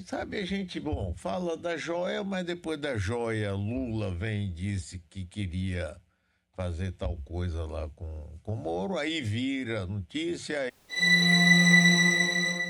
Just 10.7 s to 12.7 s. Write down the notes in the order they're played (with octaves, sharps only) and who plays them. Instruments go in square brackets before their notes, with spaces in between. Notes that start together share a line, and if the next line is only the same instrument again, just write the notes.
[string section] F3 B6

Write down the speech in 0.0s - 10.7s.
sabe, a gente, bom, fala da joia, mas depois da joia, Lula vem e disse que queria fazer tal coisa lá com, com Moro, aí vira notícia,